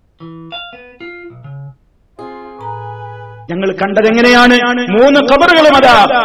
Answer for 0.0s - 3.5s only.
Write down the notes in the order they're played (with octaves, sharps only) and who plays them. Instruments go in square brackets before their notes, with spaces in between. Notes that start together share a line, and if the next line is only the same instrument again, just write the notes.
[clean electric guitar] E3
F5
B3
F4
B1
C#3
[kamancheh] C4 F4 [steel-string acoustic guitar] G#4
[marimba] A2 A#5 [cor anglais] B4 [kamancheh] G#5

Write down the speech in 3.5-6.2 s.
ഞങ്ങൾ കണ്ടതെങ്ങനെയാണ് മൂന്ന് കബറുകളും അതാ